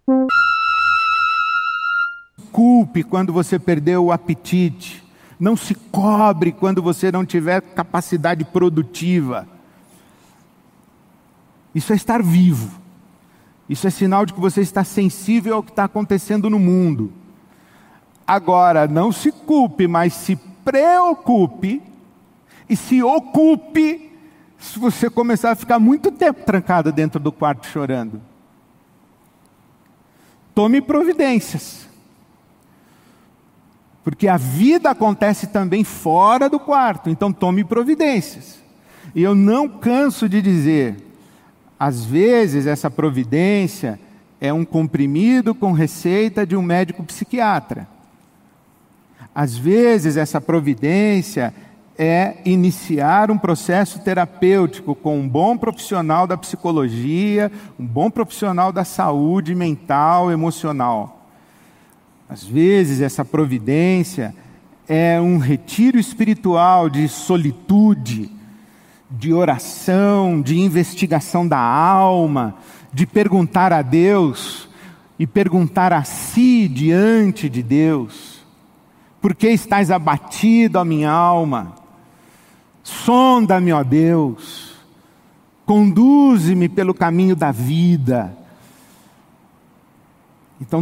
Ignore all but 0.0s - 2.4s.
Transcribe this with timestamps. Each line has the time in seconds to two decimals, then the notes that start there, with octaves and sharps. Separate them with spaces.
0.08 C4
0.29 E6 F6